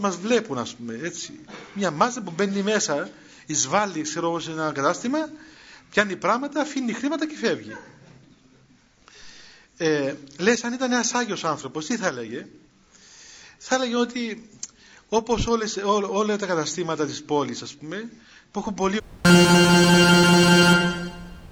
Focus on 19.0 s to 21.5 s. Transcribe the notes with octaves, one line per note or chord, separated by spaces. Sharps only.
F3 F6 G6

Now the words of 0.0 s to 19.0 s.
μας βλέπουν, ας πούμε. Έτσι. Μια μάζα που μπαίνει μέσα, εισβάλλει, ξέρω εγώ, σε ένα κατάστημα, πιάνει πράγματα, αφήνει χρήματα και φεύγει. Ε, λες αν ήταν ένας Άγιος άνθρωπος τι θα έλεγε; Θα έλεγε ότι όπως όλες, όλα τα καταστήματα της πόλης ας πούμε που έχουν πολύ